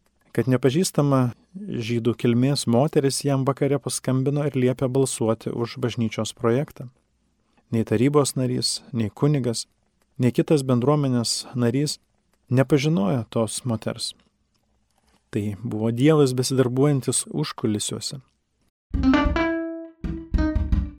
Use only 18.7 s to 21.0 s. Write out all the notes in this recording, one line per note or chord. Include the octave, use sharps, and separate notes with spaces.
C#4
C4
D4
D#4
E4
E4
E4
D#4
D#4
D4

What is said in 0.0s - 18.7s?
kad nepažįstama žydų kilmės moteris jam vakare paskambino ir liepė balsuoti už bažnyčios projektą. Nei tarybos narys, nei kunigas, nei kitas bendruomenės narys nepažinojo tos moters. Tai buvo Dievas besidarbuojantis užkulisiuose.